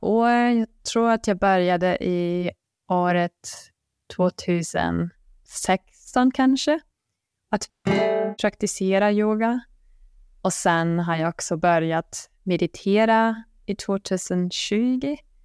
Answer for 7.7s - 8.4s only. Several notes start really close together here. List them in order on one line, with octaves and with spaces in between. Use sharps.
G3 G#4 A3